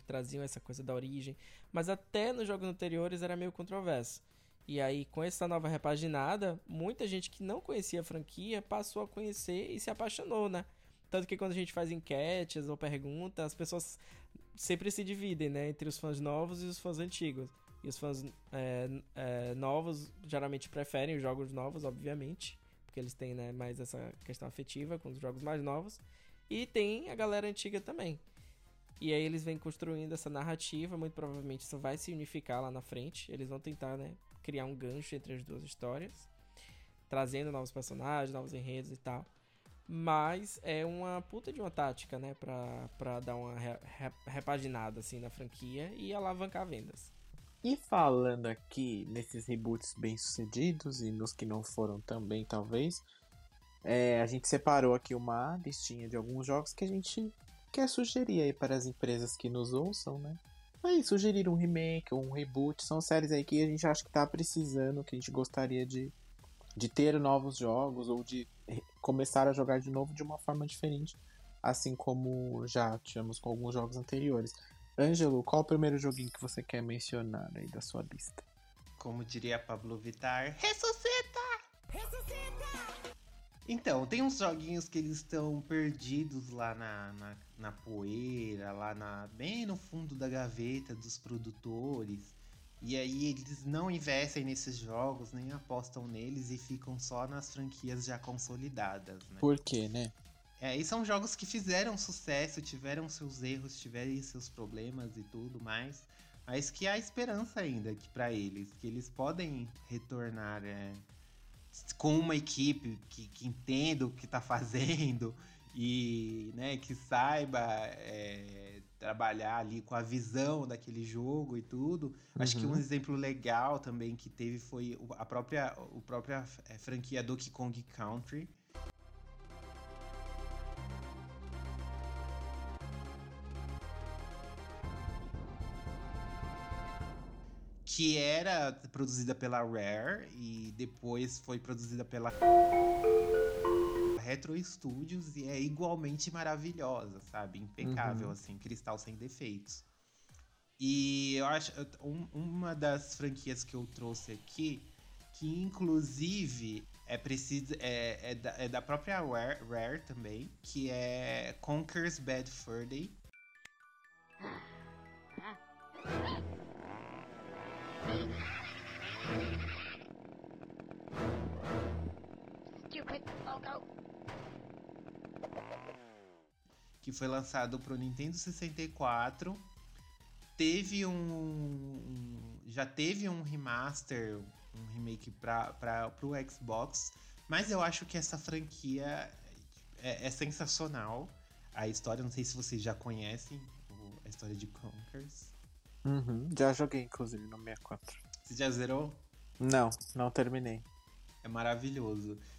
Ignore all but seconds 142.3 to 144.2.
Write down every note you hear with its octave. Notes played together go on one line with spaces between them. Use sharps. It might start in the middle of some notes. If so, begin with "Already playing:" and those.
Already playing: C5
F4 F5
F4 G5
A4
C5
F4 C6
F4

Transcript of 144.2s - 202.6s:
Retro Studios e é igualmente maravilhosa, sabe? Impecável, uhum. assim, cristal sem defeitos. E eu acho um, uma das franquias que eu trouxe aqui, que inclusive é preciso é, é, da, é da própria Rare, Rare também, que é Conker's Bad Fur Day. Que foi lançado para o Nintendo 64. Teve um. Já teve um remaster, um remake para o Xbox. Mas eu acho que essa franquia é, é, sensacional. A história, não sei se vocês já conhecem a história de Conkers. Uhum, já joguei, inclusive, no 64. Você já zerou? Não, não terminei. É maravilhoso.